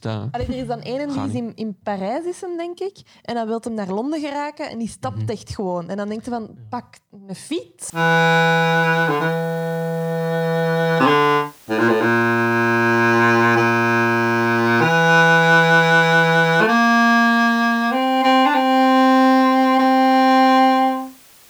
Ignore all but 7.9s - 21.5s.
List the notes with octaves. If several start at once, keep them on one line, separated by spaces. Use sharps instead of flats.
E3
D3
E3
C3
D3
A2
A#2
A2
A#2
A#2
E3
A3
A#3
C4
C4
D4
C4
C4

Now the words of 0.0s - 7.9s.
Allee, er is dan ene die is in, in Parijs, is hem, denk ik. En dan wil hem naar Londen geraken en die stapt Mhm. echt gewoon. En dan denkt hij van, pak een fiets.